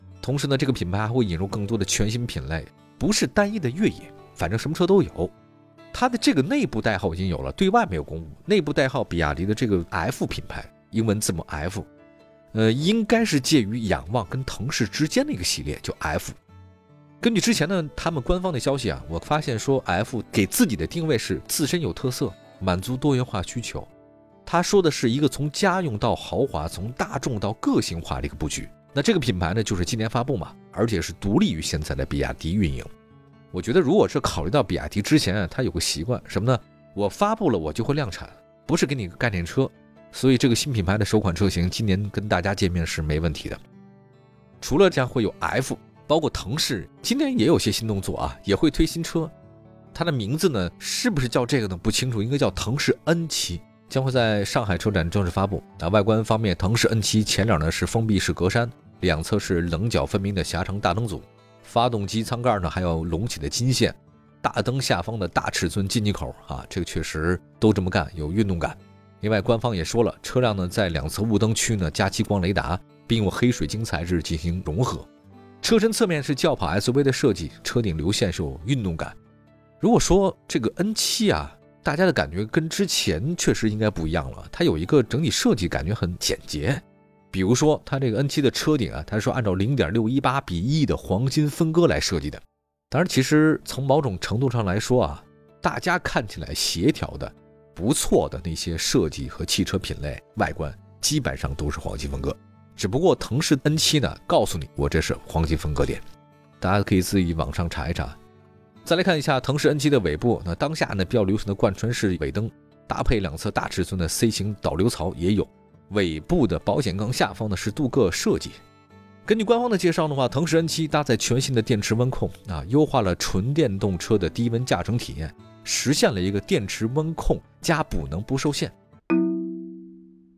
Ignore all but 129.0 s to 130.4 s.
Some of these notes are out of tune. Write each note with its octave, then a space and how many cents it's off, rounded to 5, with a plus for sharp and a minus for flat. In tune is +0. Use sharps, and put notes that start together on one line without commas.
F#3 +0 C4 -35 E4 +0